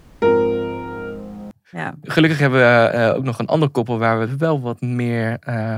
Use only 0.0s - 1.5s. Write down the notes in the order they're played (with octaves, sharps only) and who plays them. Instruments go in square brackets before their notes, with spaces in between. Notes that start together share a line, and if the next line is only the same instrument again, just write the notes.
[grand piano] G#2 F3 C4 A#4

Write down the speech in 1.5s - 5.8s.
Ja. Gelukkig hebben we eh, ook nog een ander koppel waar we wel wat meer eh,